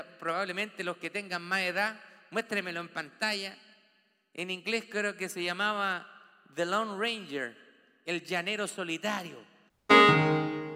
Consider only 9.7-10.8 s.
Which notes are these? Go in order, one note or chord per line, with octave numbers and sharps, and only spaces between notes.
G#3 A#3 C#4
D#3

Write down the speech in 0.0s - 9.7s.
probablemente los que tengan más edad, muéstremelo en pantalla. En inglés creo que se llamaba The Lone Ranger, el llanero solitario.